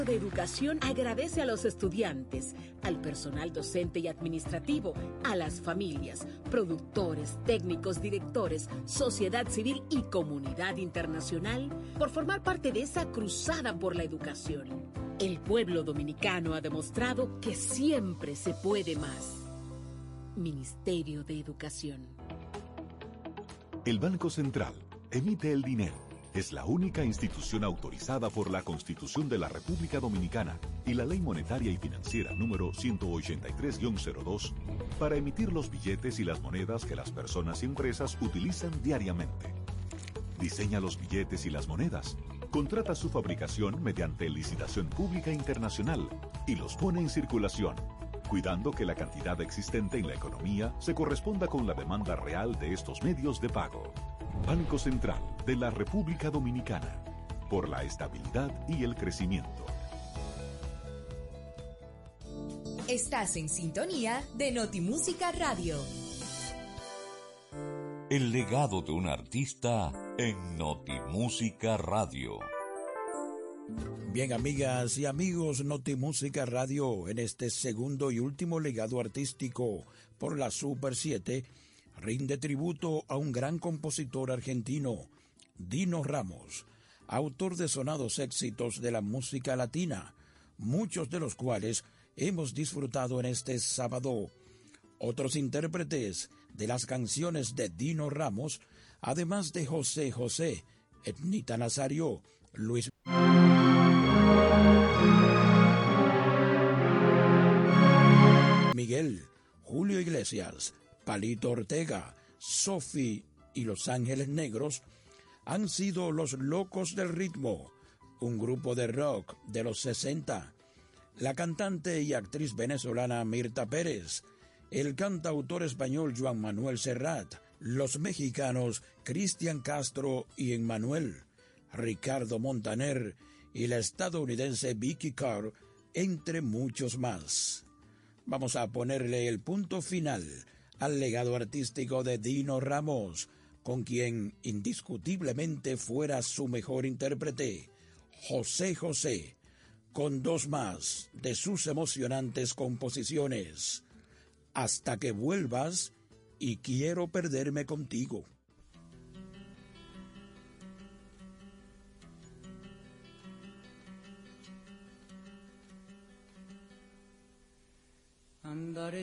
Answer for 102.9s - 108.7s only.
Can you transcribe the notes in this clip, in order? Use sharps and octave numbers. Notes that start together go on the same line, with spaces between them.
C3 F3 C4 C6
C#6
D#2 D#3 G#3 D#4
A#2 F3 G#3 D#6
C#6
C3 G3 C#4
C3 F3 G#3
C#3 F3 G#3 C#4 C#6
C6